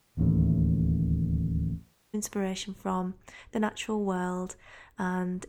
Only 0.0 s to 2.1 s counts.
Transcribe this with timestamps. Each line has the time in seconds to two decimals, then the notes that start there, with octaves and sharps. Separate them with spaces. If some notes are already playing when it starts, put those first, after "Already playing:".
0.17 D1 A1 D#2 A2